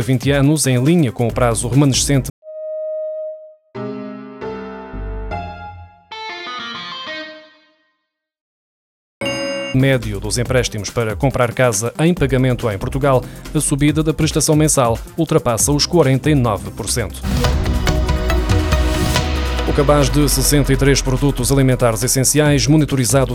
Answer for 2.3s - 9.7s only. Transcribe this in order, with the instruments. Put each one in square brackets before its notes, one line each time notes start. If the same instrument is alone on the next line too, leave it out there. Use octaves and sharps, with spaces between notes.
[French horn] D#5
[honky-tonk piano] C3 G#3
C2 A4
[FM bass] G1
[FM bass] F2 [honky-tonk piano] F5 G#5 E7
[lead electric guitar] A4
F4
B3
A#3
F3
C5
D#4
[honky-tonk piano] C2 C#4 [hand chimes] C#5 [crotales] C#7 F7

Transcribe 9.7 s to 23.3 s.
médio dos empréstimos para comprar casa em pagamento em Portugal, a subida da prestação mensal ultrapassa os 49%. Cabaz de 63 produtos alimentares essenciais, monitorizado